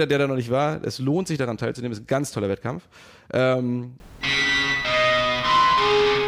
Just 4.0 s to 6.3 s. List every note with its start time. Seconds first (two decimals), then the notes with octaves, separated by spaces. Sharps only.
4.24 C#3 B6
4.85 B2 D#5
5.45 E3 B5 C6
5.79 C3 C#4 G#4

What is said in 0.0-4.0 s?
der da noch nicht war, es lohnt sich daran teilzunehmen. Es ist ein ganz toller Wettkampf. Ähm,